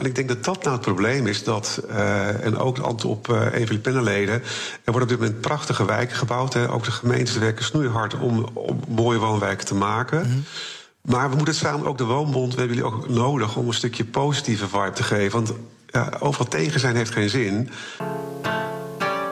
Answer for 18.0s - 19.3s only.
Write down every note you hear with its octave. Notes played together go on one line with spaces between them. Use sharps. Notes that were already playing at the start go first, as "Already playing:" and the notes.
Already playing: C#3 F3 A3
C#3 F3 A3
G3 C#4 G4 D5